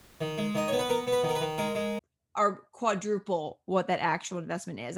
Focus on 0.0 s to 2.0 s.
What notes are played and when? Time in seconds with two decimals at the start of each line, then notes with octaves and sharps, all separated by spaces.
0.21 D#3
0.38 G#3
0.55 D#3 D#5
0.68 B3 C#5
0.79 B4
0.89 B3 A#4
1.07 B3
1.12 B4
1.23 D#3
1.29 A#4
1.35 B4
1.41 D#3
1.58 G#3 A#4
1.75 G#3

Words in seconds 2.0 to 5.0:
are quadruple what that actual investment is.